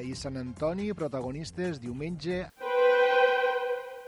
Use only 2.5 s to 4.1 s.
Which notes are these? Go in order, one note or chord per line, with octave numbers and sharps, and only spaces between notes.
B4 C5 G5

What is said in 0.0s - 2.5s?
i Sant Antoni, protagonistes diumenge